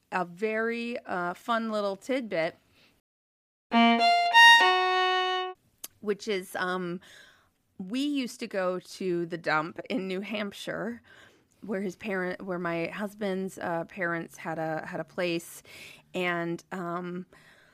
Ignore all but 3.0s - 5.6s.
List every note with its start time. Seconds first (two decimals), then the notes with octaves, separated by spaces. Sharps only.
3.72 A#3
4.00 F5
4.33 A#5
4.63 F#4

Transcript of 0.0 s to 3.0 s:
a very uh, fun little tidbit,